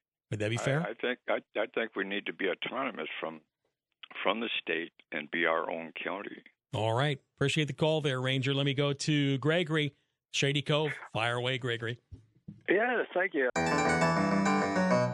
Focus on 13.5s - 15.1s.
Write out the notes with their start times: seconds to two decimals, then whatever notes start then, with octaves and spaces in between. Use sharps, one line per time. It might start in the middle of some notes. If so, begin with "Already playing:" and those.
13.56 E2 G5
13.67 D3 A5
13.78 G5
13.85 E2 F#5
14.01 E3 A5
14.17 G2
14.32 G2
14.46 D3 G5
14.62 G2
14.76 F#3
14.91 B2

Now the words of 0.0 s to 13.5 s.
Would that be fair? I, I think I, I think we need to be autonomous from from the state and be our own county. All right. Appreciate the call there, Ranger. Let me go to Gregory, Shady Cove. Fire away, Gregory. Yes, thank you.